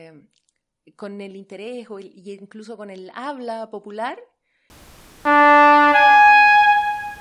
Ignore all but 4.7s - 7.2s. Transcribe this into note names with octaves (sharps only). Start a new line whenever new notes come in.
D4
G#5